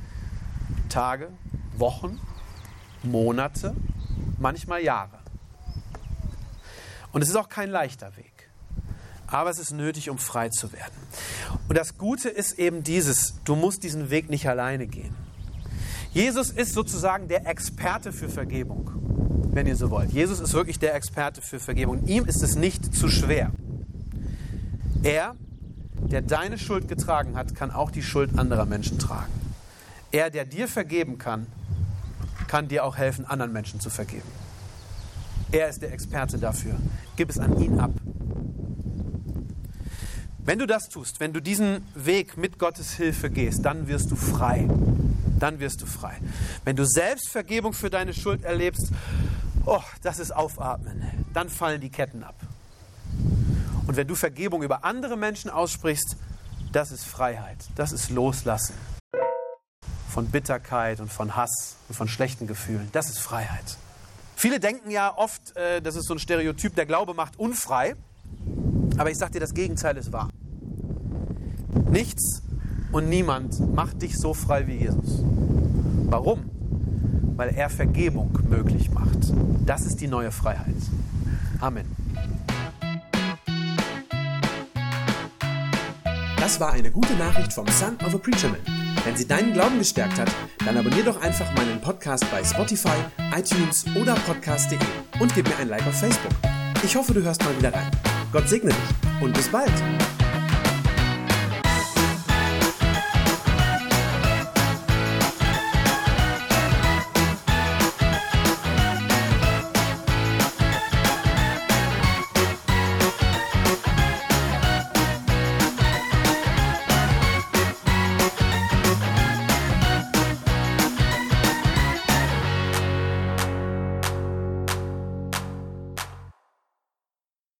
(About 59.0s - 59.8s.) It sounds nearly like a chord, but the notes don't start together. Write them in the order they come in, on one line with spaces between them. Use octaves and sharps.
B4 C5 E5 A#5